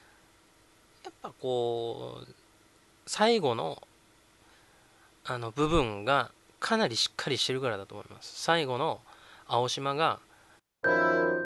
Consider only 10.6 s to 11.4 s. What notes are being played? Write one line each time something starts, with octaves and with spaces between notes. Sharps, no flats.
F#2 D#3 F3 E4 G6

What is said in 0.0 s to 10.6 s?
やっぱこう最後のあの部分がかなりしっかりしてるからだと思います。最後の青島が